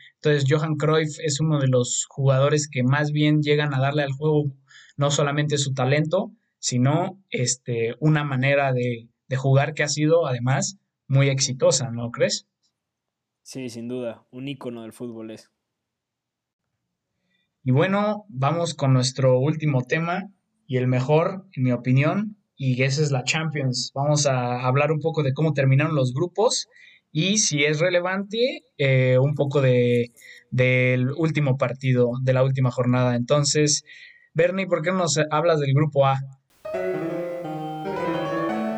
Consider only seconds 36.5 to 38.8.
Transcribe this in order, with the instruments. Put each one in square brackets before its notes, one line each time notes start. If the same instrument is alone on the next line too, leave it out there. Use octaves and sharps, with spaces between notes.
[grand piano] D#5
[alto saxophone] F#3 [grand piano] E5
[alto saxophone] D#3
E3
F3
D#3
[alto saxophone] G3 [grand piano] A#4
[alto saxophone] F#3
[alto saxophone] F3 [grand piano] B4
[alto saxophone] E3 [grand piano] C5
[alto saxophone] D#3 [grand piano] C#5
[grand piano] C#5
[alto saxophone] E3
[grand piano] D5
[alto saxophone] A3 [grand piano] F#5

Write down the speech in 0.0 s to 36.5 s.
Entonces Johan Cruyff es uno de los jugadores que más bien llegan a darle al juego no solamente su talento, sino este, una manera de, de jugar que ha sido además muy exitosa, ¿no crees? Sí, sin duda, un ícono del fútbol es. Y bueno, vamos con nuestro último tema, y el mejor, en mi opinión, y esa es la Champions. Vamos a hablar un poco de cómo terminaron los grupos y si es relevante, eh, un poco de, del último partido, de la última jornada. Entonces, Bernie, ¿por qué no nos hablas del grupo A?